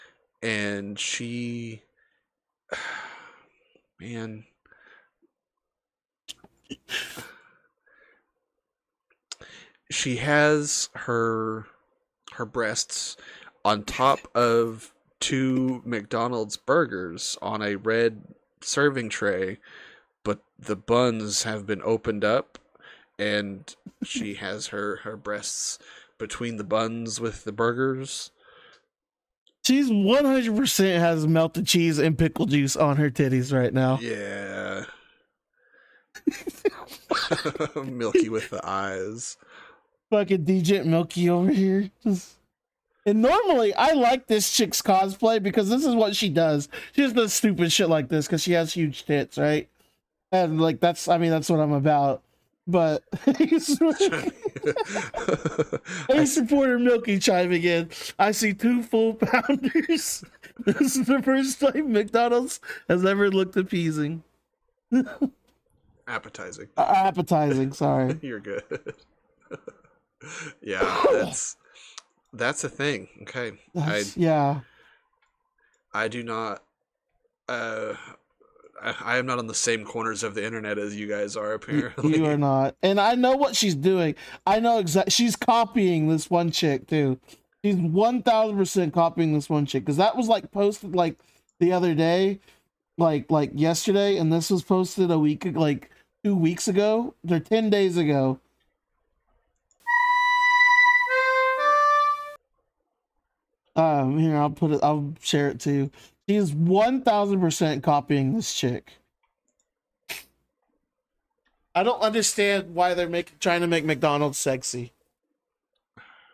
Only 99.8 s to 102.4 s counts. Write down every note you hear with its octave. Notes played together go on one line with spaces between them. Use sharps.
B5
C5
D5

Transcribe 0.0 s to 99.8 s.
and she man she has her her breasts on top of two McDonald's burgers on a red serving tray, but the buns have been opened up and she has her her breasts between the buns with the burgers. She's one hundred percent has melted cheese and pickle juice on her titties right now. Yeah. Milky with the eyes. Fucking DJ Milky over here. And normally I like this chick's cosplay because this is what she does. She just does stupid shit like this because she has huge tits, right? And like that's I mean that's what I'm about. But hey supporter Milky chiming in. I see two full pounders. this is the first time McDonald's has ever looked appeasing. Appetizing. Uh, appetizing, sorry. You're good. yeah, that's that's a thing. Okay. I yeah. I do not uh I, I am not on the same corners of the internet as you guys are apparently. You are not. And I know what she's doing. I know exactly. She's copying this one chick too. She's 1000% copying this one chick. Because that was like posted like the other day, like like yesterday. And this was posted a week, like two weeks ago. Or 10 days ago.